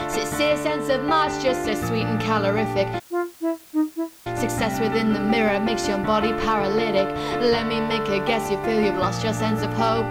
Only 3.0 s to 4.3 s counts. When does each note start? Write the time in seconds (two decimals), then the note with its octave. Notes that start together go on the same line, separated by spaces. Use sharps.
3.10 F4
3.40 E4
3.73 D#4
3.96 E4